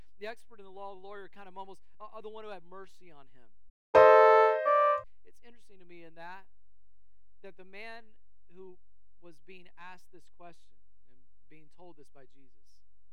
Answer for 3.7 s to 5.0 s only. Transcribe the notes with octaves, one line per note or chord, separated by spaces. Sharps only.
A4 C5 D#5
D5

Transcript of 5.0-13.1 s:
It's interesting to me in that, that the man who was being asked this question and being told this by Jesus,